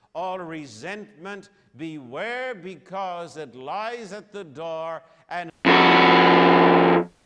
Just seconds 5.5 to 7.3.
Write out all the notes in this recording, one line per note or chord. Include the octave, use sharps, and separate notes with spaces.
F2 F#4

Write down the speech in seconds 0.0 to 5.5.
or resentment, beware because it lies at the door and